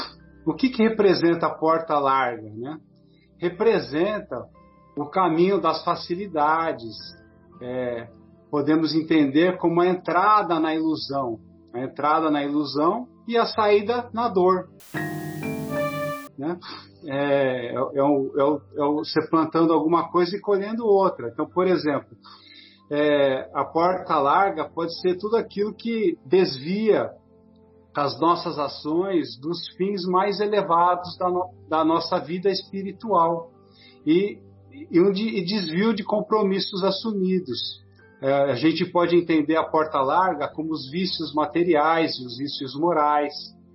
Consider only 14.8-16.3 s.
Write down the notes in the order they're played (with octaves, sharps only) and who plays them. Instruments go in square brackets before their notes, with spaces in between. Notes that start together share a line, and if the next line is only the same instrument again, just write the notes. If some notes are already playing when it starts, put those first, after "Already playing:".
[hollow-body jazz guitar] D2 G2 D#3 [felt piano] F4 G#6 A#6
[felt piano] F2 A3 D7
[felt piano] C#4 A6 [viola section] D5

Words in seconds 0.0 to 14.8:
O que, que representa a porta larga? Né? Representa o caminho das facilidades. É, podemos entender como a entrada na ilusão. A entrada na ilusão e a saída na dor.